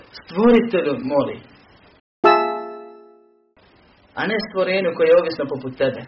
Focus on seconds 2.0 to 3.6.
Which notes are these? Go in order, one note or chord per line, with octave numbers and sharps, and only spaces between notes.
F4 G#4 E5 A5 E6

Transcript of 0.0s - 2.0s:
stvoritelju moli,